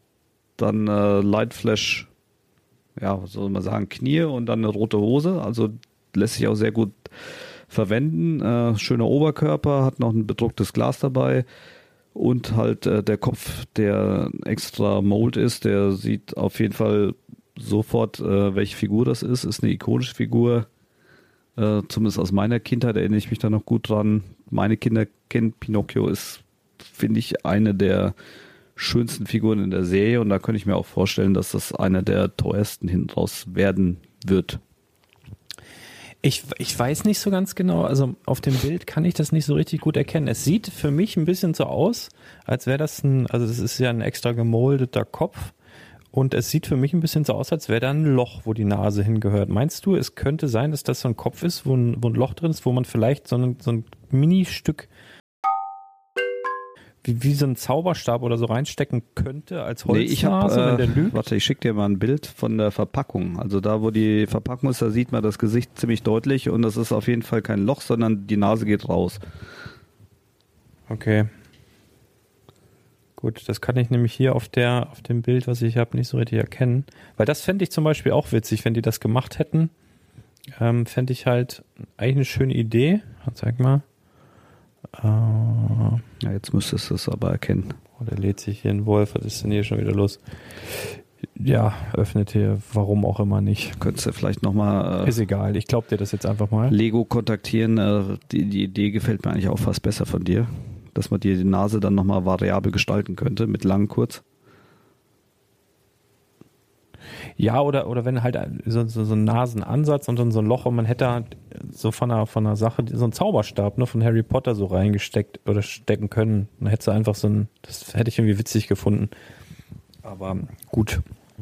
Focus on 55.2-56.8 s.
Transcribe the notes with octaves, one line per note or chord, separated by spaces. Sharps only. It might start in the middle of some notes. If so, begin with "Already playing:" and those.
G5 A5 D#6
G4 B4 G6 C7 F7
C6 G#6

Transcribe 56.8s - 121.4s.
wie, wie so ein Zauberstab oder so reinstecken könnte als Holznase, nee, ich hab, wenn äh, der lügt? Warte, ich schicke dir mal ein Bild von der Verpackung. Also da, wo die Verpackung ist, da sieht man das Gesicht ziemlich deutlich und das ist auf jeden Fall kein Loch, sondern die Nase geht raus. Okay. Gut, das kann ich nämlich hier auf der, auf dem Bild, was ich habe, nicht so richtig erkennen. Weil das fände ich zum Beispiel auch witzig, wenn die das gemacht hätten. Ähm, fände ich halt eigentlich eine schöne Idee. Zeig mal. Äh, Ja, jetzt müsstest du es aber erkennen. oh, der lädt sich hier ein Wolf. Was ist denn hier schon wieder los? Ja, öffnet hier, warum auch immer nicht. Könntest du vielleicht nochmal äh, Ist egal, ich glaub dir das jetzt einfach mal. Lego kontaktieren. Äh, die, die Idee gefällt mir eigentlich auch fast besser von dir. Dass man dir die Nase dann nochmal variabel gestalten könnte, mit lang, kurz. Ja, oder, oder wenn halt so, so, so ein Nasenansatz und dann so ein Loch und man hätte halt so von einer, von einer Sache so einen Zauberstab ne, von Harry Potter so reingesteckt oder stecken können. Dann hätte einfach so ein, das hätte ich irgendwie witzig gefunden. Aber gut.